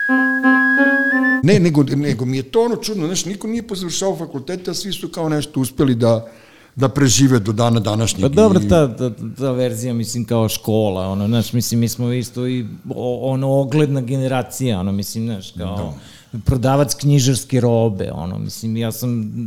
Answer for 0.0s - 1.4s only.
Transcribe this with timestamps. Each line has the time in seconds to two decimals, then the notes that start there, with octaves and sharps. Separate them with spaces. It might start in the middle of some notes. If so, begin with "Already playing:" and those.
Already playing: G#6
0.09 C4
0.42 C4 G#6
0.77 C#4
1.11 C4 A6
1.22 A6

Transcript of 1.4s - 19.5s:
Ne, nego, nego mi je to ono čudno, znaš, niko nije pozavršao fakultete, a svi su kao nešto uspeli da da prežive do dana današnjeg. Pa dobro, ta, ta, ta verzija, mislim, kao škola, ono, znaš, mislim, mi smo isto i ono, ogledna generacija, ono, mislim, znaš, kao... Da prodavac knjižarske robe, ono, mislim, ja sam